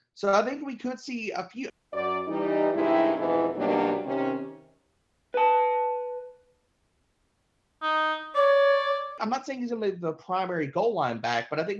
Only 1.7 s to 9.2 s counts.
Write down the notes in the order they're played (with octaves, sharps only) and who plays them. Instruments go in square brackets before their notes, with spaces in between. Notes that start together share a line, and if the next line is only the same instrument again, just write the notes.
[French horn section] F#2 D5
E3 G3 D#4
G2 C3 D#3 G#3 E4
F2 G#2 B2 E3
B2 D#3 F#3 G3 A#3 D4
C3 D#3 C#4
[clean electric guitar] B4 A5
[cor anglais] D#4
[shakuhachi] C#5 [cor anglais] D5